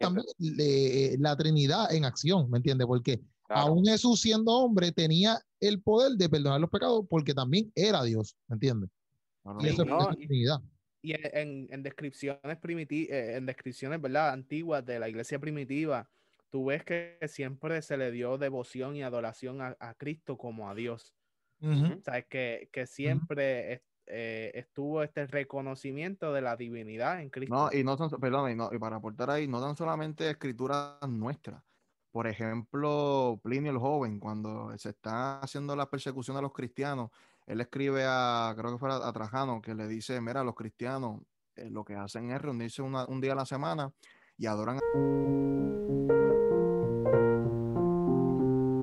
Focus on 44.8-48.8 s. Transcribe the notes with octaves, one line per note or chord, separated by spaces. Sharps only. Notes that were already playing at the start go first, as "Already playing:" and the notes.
Already playing: A#4
C#3
C#3
G#3
C#3
A#4
G#3
A#4
F3
A#2
C5
A#2 A#4
A#2
F3
C3
C3